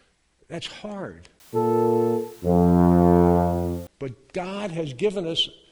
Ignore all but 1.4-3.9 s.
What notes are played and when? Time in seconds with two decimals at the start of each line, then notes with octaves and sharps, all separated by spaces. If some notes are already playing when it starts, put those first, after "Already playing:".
1.54 A#2 A4
2.44 F2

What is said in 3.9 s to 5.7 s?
But God has given us